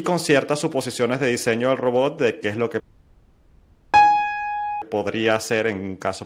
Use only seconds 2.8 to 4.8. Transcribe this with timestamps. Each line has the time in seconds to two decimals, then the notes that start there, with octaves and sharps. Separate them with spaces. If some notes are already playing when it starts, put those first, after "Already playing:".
3.94 G#5